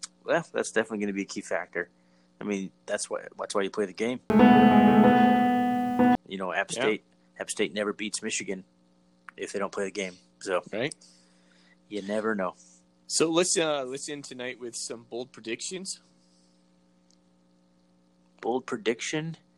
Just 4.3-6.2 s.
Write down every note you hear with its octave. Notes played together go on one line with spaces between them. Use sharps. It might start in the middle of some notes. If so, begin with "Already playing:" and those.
Already playing: G#3 A3
B3
A3
G#3
A3
B3
B3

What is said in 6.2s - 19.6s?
You know, App Yeah. State App State never beats Michigan if they don't play the game. So right. you never know. So let's uh let's end tonight with some bold predictions. Bold prediction?